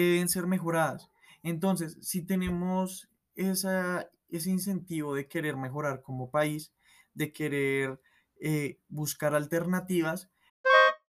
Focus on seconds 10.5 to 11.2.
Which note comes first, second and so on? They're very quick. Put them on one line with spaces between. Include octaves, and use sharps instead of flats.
C5 C#6 D#5